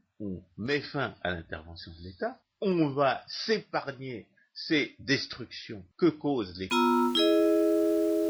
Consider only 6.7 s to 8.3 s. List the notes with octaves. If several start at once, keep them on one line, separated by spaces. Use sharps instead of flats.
B3 F4 A#5 E6
E4 G#4 D#5